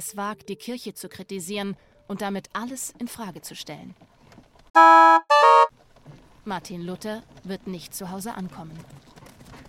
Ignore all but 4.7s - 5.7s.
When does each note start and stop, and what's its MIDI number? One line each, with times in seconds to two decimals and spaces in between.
4.76 5.16 64
4.76 5.16 80
5.30 5.42 74
5.30 5.42 81
5.42 5.63 70
5.42 5.63 73
5.42 5.63 75